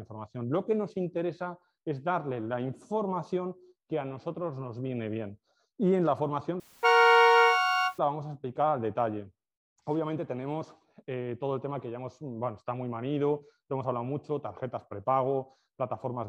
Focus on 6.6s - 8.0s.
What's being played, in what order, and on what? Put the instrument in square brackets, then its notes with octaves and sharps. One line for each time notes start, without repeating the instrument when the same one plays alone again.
[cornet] A#4 [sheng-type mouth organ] F#5 C#6 F6